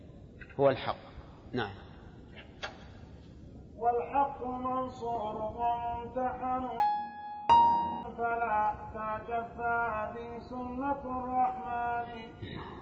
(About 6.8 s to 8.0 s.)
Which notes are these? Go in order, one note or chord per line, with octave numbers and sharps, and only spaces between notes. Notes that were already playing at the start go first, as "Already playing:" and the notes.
Already playing: G#5
A#5